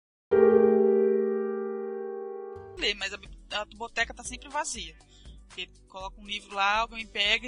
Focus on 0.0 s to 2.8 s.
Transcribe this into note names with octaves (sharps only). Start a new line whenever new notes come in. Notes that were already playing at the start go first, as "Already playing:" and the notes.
A3 G4 G#4 A#4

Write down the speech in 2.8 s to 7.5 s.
ler, mas a, a tuboteca tá sempre vazia. Porque coloca um livro lá, alguém pega